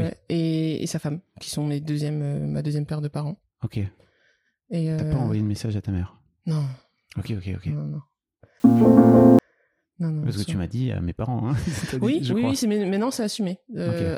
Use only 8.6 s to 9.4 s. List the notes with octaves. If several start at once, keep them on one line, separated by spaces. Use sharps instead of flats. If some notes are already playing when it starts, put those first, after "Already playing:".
A#2
A3 C4
A#2
A3 C4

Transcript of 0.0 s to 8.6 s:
ouais. Et, et sa femme, qui sont mes deuxièmes, euh, ma deuxième paire de parents. Ok. Et T'as euh, pas envoyé de message à ta mère? Non, Ok, ok, ok. non, non.